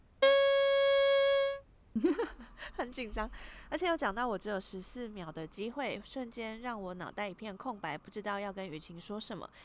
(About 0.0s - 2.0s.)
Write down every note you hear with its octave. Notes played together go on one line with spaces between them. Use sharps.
C#5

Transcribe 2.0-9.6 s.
很紧张，而且有讲到我只有十四秒的机会，瞬间让我脑袋一片空白，不知道要跟雨晴说什么。